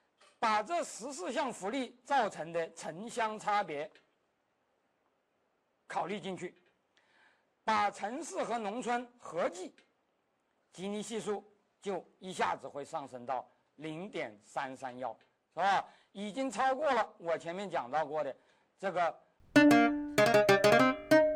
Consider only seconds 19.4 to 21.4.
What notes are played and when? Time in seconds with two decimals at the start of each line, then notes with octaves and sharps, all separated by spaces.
19.56 D4
19.71 A#3
20.18 G#3
20.26 A#3
20.34 G#3
20.49 G3
20.64 G#3
20.72 A#3
20.79 C4
21.11 D#4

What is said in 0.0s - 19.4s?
把这十四项福利造成的城乡差别考虑进去，把城市和农村合计，吉尼系数。就一下子会上升到零点三三幺，是吧？已经超过了我前面讲到过的这个